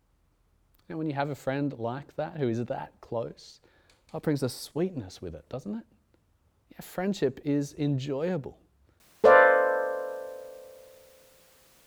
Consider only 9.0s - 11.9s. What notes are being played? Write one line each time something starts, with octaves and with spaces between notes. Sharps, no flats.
A4 B4 C5 D5 D#5 F5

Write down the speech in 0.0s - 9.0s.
And when you have a friend like that, who is that close, that brings a sweetness with it, doesn't it? Yeah, friendship is enjoyable.